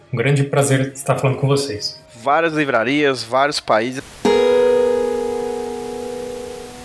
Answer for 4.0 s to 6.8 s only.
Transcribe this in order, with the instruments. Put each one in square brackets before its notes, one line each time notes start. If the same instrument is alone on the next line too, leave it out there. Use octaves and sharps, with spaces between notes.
[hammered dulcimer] B3 [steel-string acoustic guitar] G#4 A#4